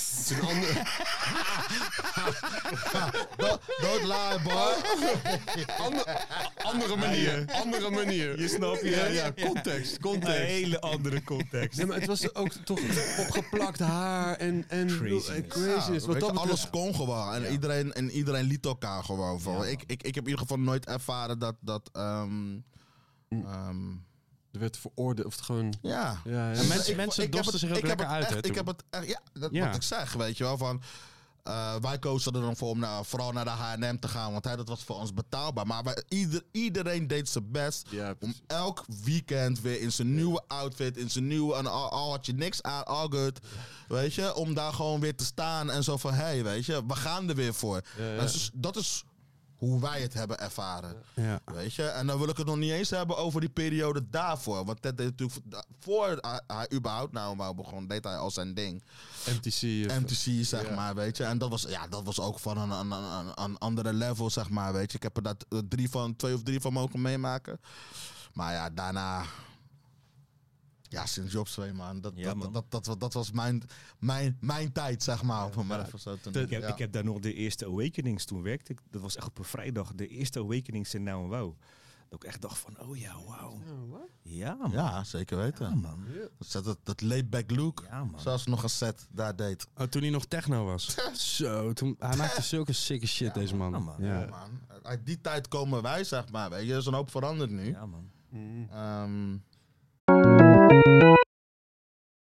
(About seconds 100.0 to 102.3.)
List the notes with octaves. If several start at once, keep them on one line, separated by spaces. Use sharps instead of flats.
F#3 C#4
A#2
E3 E4
G3
C#3 A#4
C#3
E3 B4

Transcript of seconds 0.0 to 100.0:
is een andere... Lie, boy. andere, andere manier. Andere manier. Je snapt, Ja, ja, ja, ja. context. een Context. hele andere context. Nee, maar het was ook toch opgeplakt haar en, en Craziness. en craziness. Ja, Wat weet dat je, alles kon gewoon. En, iedereen, en iedereen liet elkaar gewoon. Van. Ja, ik, ik, ik heb in ieder geval nooit ervaren dat... dat ehm, ehm, Er werd veroordeeld of het gewoon... ja. Ja, ja. En mensen- Ik- mensen ik zich ook ik heb lekker uit, hè, echt- Ik heb het echt, ja, dat Ja. wat ik zeg, weet je wel. Van, eh, wij kozen er dan voor om naar, vooral naar de H&M te gaan, want hè, dat was voor ons betaalbaar. Maar wij, ieder, iedereen deed zijn best Ja, om elk weekend weer in zijn nieuwe outfit, in zijn nieuwe, en al, al had je niks aan, all good, weet je, om daar gewoon weer te staan en zo van, hé, hey, weet je, we gaan er weer voor. Dat is hoe wij het hebben ervaren. Ja. Weet je, en dan wil ik het nog niet eens hebben over die periode daarvoor. Want Ted deed natuurlijk, voor hij, überhaupt nou wou begon, deed hij al zijn ding. MTC. MTC, zeg Ja. maar, weet je. En dat was, ja, dat was ook van een, een, een, een andere level, zeg maar, weet je. Ik heb er dat, eh, drie van, twee of drie van mogen meemaken. Maar ja, daarna... Ja, sinds Jobs 2, man. Dat, Ja, dat. Dat, dat, dat, dat was mijn, mijn, mijn tijd, zeg maar. het maar even zo te Ik heb, Ja. ik heb daar nog de eerste Awakenings toen werkte. ik. Dat was echt op een vrijdag. De eerste Awakenings in Nou en Wauw. Dat ik echt dacht van, oh ja, wauw. Ja, man. Ja, zeker weten. Ja, man. Dat, dat, dat laid-back look, Ja, man. zoals nog een set daar deed. Oh, toen hij nog techno was. Zo, toen, hij maakte zulke sikke shit, deze man. Ja, man. Ja. Ja, man. Uit die tijd komen wij, zeg maar. Weet je, er is een hoop veranderd nu. Ja, man. Ehm, Eh,